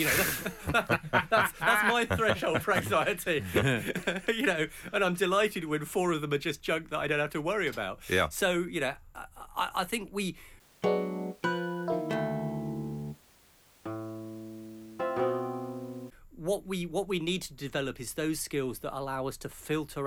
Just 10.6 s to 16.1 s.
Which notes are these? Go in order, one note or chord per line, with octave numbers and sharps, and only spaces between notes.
F#3 G#3 B3 D4
F3 B4 F#6
D#3 A#3 E4
D2 A3
A2
C4 F4 E5
B2 B3 C4 G5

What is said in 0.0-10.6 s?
You know, that's, that's, that's my threshold for anxiety. you know, and I'm delighted when four of them are just junk that I don't have to worry about. Yeah. So you know, I I think we.